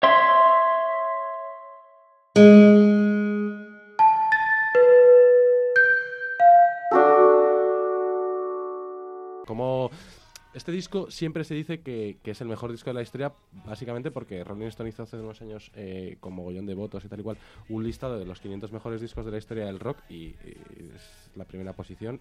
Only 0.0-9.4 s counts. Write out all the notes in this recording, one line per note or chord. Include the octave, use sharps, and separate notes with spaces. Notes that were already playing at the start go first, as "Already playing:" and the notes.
C#5 E5 C6
G#3
A5
A6
B4
G6
F5
D4 F#4 A4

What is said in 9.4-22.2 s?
Como este disco siempre se dice que, que es el mejor disco de la historia, básicamente porque Rolling Stone hizo hace unos años, eh, con mogollón de votos y tal y cual, un listado de los 500 mejores discos de la historia del rock y, y es la primera posición.